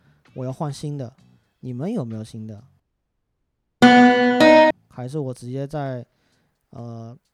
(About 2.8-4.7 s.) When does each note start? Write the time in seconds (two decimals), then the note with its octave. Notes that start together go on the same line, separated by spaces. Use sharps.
3.82 B3
4.40 D#4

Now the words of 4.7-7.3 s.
还是我直接在呃？